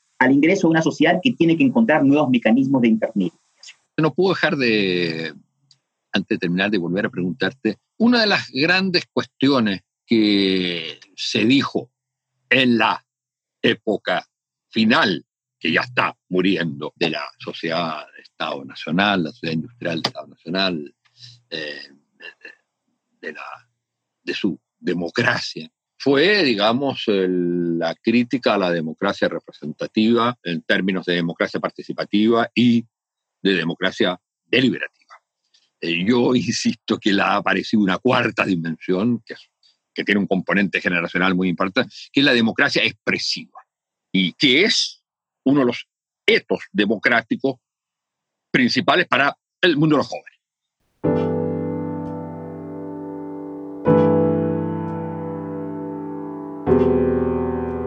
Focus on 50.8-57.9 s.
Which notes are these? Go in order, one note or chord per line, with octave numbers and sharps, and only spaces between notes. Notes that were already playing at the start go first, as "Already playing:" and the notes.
G2 E3 B3 D4 A4
G2 E3 A3 E4 B4
E2 B2 G3 C4